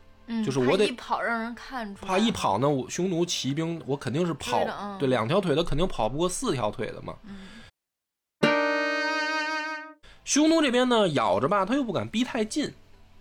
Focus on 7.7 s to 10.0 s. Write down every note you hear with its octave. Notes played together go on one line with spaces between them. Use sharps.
D4 D#4 A#4 G5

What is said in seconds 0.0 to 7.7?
嗯，就是我得怕一跑让人看出来。怕一跑呢，我匈奴骑兵我肯定是跑对嗯对两条腿的肯定跑不过四条腿的嘛。嗯